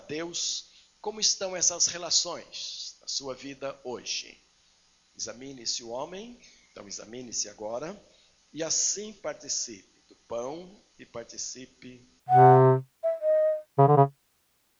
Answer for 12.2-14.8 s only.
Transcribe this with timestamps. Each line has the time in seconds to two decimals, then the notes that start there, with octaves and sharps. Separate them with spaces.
12.29 C3 F#5
13.03 E5
13.21 D#5
13.78 C#3
13.88 D3
13.97 C#3